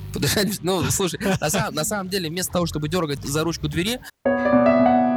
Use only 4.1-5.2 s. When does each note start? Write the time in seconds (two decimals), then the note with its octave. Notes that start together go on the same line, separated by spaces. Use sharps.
4.25 B3 C#5
4.45 D5
4.53 B2
4.66 E5
4.79 B2
4.86 F#5